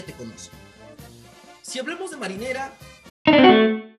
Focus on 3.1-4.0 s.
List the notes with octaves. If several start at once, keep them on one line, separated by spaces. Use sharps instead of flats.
D#4
D4
C4
F#4
A3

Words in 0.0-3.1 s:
te conoce. Si hablamos de marinera,